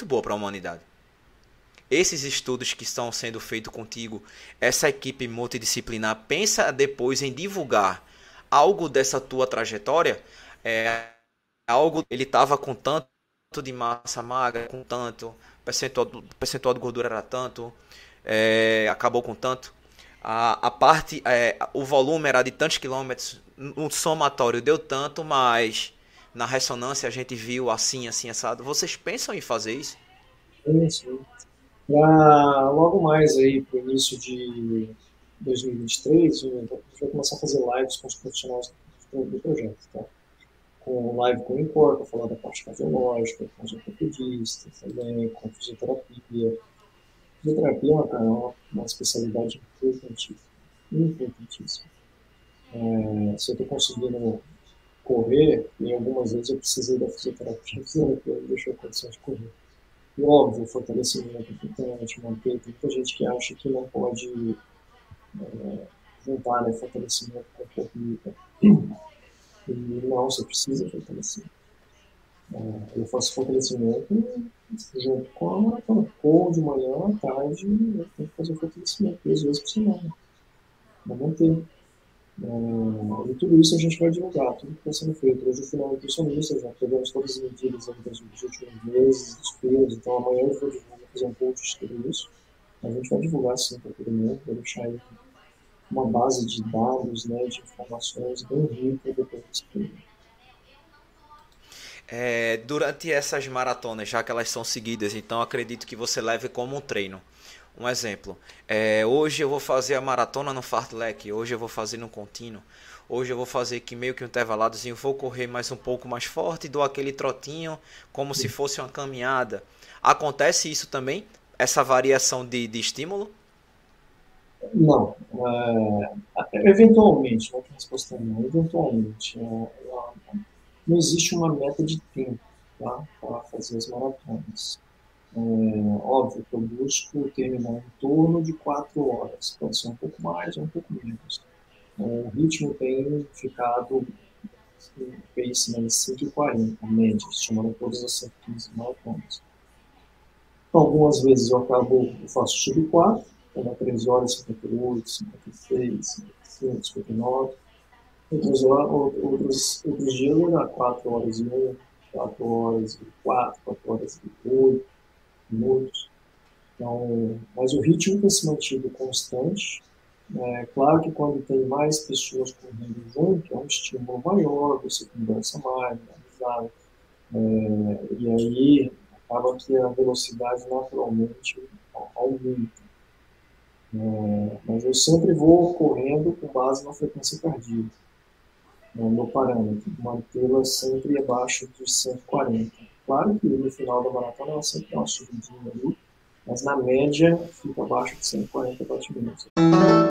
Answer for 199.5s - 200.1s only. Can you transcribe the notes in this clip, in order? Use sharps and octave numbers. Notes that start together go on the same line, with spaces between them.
E3 E4
F#3 F#4
G3
A3 A4